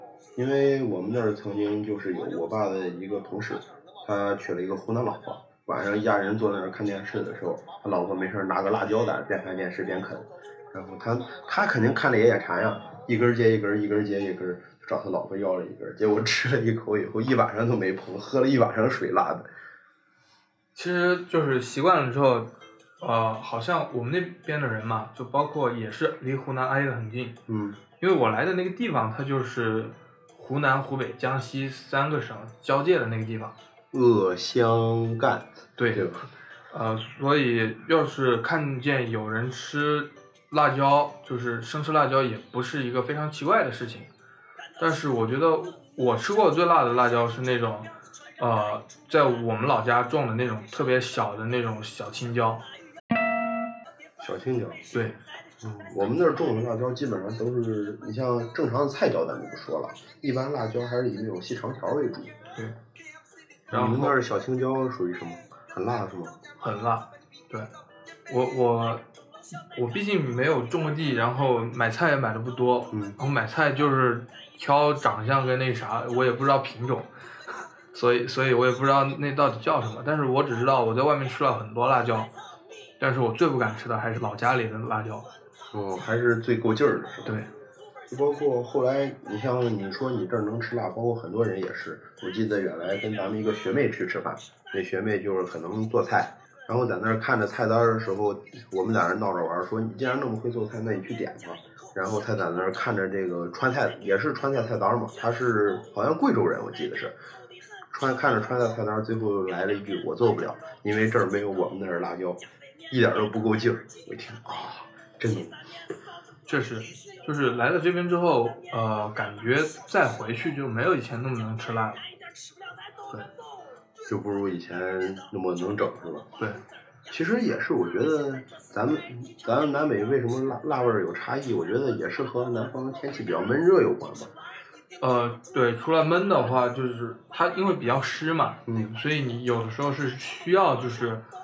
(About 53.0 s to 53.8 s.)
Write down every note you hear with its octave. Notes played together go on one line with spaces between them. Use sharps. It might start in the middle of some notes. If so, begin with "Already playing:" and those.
A#3 E5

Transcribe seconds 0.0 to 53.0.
因为我们那儿曾经就是有我爸的一个同事，他娶了一个湖南老婆，晚上一家人坐在那儿看电视的时候，他老婆没事拿个辣椒在边看电视边啃，然后他他肯定看着也眼馋呀，一根接一根，一根接一根。找他老婆要了一根，结果吃了一口以后，一晚上都没碰，喝了一晚上水辣的。其实就是习惯了之后，呃，好像我们那边的人嘛，就包括也是离湖南挨得很近。嗯。因为我来的那个地方，它就是湖南、湖北、江西三个省交界的那个地方。鄂湘赣。对。对。呃，所以要是看见有人吃辣椒，就是生吃辣椒，也不是一个非常奇怪的事情。但是我觉得我吃过最辣的辣椒是那种，呃，在我们老家种的那种特别小的那种小青椒。